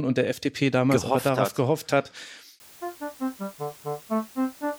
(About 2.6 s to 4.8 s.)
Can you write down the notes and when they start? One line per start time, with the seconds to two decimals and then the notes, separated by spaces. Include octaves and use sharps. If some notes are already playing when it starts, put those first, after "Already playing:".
2.82 F4
3.01 D4
3.21 C4
3.40 G3
3.60 D3
3.86 D3
4.11 A3
4.37 C4
4.62 D4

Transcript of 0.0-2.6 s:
und der FDP damals, gehofft darauf hat. gehofft hat,